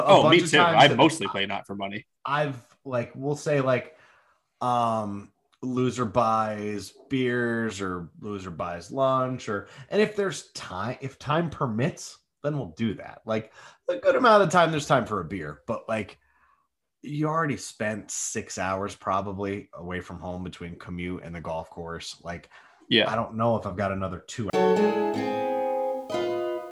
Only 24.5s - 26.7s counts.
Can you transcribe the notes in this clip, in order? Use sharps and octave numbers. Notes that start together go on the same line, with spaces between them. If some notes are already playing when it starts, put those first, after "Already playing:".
F#3 F#4 A4 C#5
G#3 D4 E4 G#4
B3 C4 G#4
F4 B4 D#5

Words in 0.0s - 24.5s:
a oh me too. I mostly play not for money. I've like we'll say like um loser buys beers or loser buys lunch or and if there's time if time permits then we'll do that like a good amount of time there's time for a beer but like you already spent six hours probably away from home between commute and the golf course. Like, yeah, I don't know if I've got another two